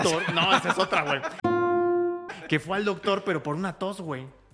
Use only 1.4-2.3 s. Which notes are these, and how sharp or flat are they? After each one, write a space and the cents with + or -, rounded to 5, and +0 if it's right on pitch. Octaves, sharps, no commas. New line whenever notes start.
F4 +5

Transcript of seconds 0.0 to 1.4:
doctor. No, esa es otra, güey.